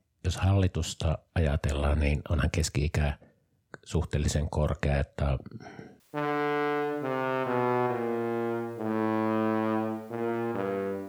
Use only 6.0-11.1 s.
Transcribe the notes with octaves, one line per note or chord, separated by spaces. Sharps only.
D3
C3
B2
A#2
A2
A#2
G2